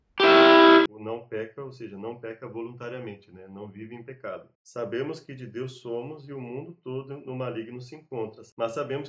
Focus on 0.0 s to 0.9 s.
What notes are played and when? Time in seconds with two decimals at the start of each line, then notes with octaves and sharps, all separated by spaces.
0.20 E4 G4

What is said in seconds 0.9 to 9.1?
O não peca, ou seja, não peca voluntariamente, né? não vive em pecado. Sabemos que de Deus somos e o mundo todo no maligno se encontra, mas sabemos